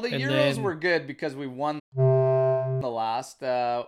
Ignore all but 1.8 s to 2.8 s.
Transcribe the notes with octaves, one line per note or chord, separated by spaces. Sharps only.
C3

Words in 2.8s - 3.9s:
the last. Uh,